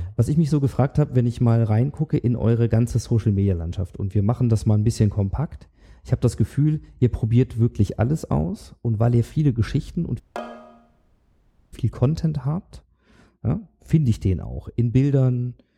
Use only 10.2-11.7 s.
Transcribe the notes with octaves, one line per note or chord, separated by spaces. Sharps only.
A#3 D#5